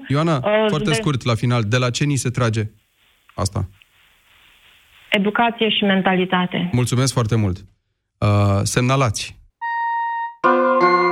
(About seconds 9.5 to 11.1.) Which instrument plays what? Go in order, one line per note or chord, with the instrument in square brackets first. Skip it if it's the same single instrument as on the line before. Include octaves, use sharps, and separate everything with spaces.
[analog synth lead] A#5
[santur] B3 F4 D5 [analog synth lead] C5
[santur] F3 F4 [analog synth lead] C7